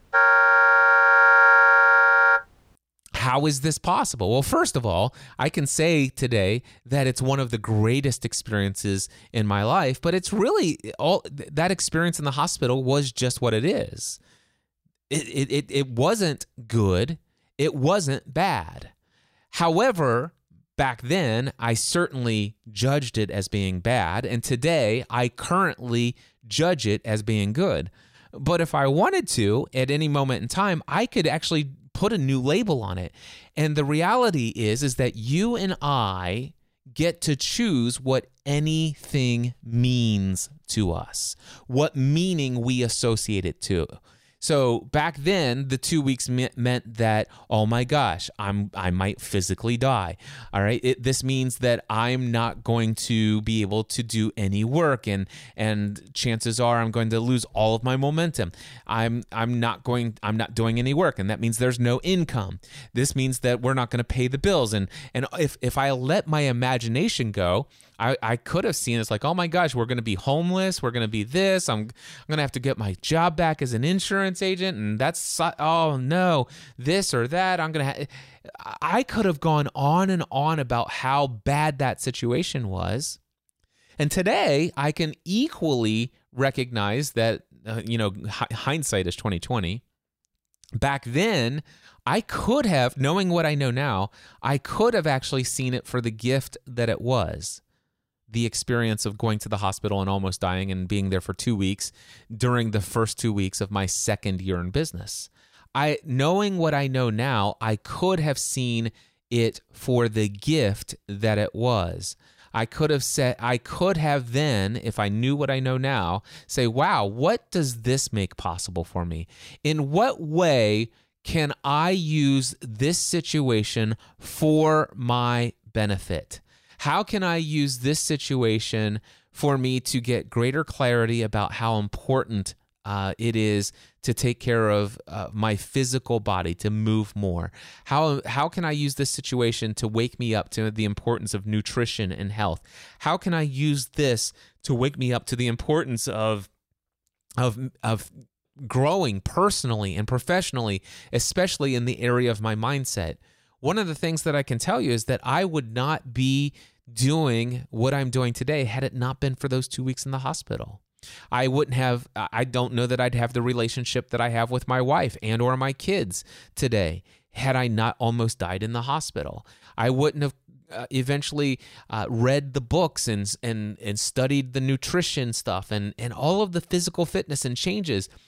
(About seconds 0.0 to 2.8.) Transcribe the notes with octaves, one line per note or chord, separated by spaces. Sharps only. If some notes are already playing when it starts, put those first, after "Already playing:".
A#4 C#5 G5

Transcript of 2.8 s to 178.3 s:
how is this possible? Well, first of all, I can say today that it's one of the greatest experiences in my life, but it's really all that experience in the hospital was just what it is. It, it, it wasn't good, it wasn't bad. However, back then, I certainly judged it as being bad, and today I currently judge it as being good. But if I wanted to, at any moment in time, I could actually put a new label on it. And the reality is is that you and I get to choose what anything means to us. What meaning we associate it to. So back then, the two weeks me- meant that oh my gosh, I'm I might physically die. All right, it, this means that I'm not going to be able to do any work, and and chances are I'm going to lose all of my momentum. I'm I'm not going I'm not doing any work, and that means there's no income. This means that we're not going to pay the bills, and and if if I let my imagination go, I I could have seen it's like oh my gosh, we're going to be homeless, we're going to be this. I'm I'm going to have to get my job back as an insurance agent and that's oh no this or that i'm gonna ha-. i could have gone on and on about how bad that situation was and today i can equally recognize that uh, you know hindsight is 2020 back then i could have knowing what i know now i could have actually seen it for the gift that it was the experience of going to the hospital and almost dying and being there for two weeks during the first two weeks of my second year in business. I knowing what I know now, I could have seen it for the gift that it was. I could have said I could have then, if I knew what I know now, say, wow, what does this make possible for me? In what way can I use this situation for my benefit? How can I use this situation for me to get greater clarity about how important uh, it is to take care of uh, my physical body to move more? How how can i use this situation to wake me up to the importance of nutrition and health? How can i use this to wake me up to the importance of of of growing personally and professionally especially in the area of my mindset one of the things that I can tell you is that I would not be doing what I'm doing today had it not been for those two weeks in the hospital. I wouldn't have I don't know that I'd have the relationship that I have with my wife and or my kids today had I not almost died in the hospital. I wouldn't have uh, eventually uh, read the books and and and studied the nutrition stuff and and all of the physical fitness and changes.